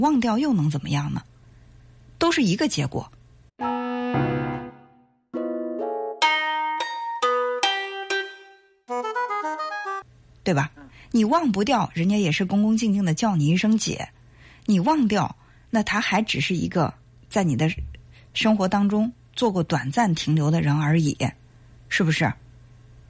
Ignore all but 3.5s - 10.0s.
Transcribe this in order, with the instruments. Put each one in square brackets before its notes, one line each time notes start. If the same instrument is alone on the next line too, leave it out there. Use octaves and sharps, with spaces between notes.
[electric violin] B3 [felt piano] G#5 A#5 E6
[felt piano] C#2 G#2 B2
[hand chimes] B3 E4 F4 B4 C5 D#5
G#4 A4 C#5 E5 F5 G#5
[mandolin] D#4
A#5
B3
G4
G4
[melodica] B3
A4
B4
G#4
D#4
D#5
G#5
G4